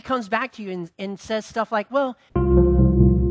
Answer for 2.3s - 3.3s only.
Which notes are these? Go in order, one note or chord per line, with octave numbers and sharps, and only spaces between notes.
C2 F4
F3
C2
A#2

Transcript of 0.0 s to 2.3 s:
comes back to you and, and says stuff like, Well,